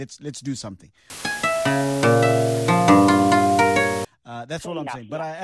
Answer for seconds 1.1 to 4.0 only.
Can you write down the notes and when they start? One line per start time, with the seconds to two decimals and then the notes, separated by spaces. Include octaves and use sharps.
1.25 G#5
1.43 E5
1.65 C#3
2.03 A#2
2.22 E5
2.68 F3
2.88 G2
3.08 F4
3.32 F4
3.59 A#4
3.76 C#5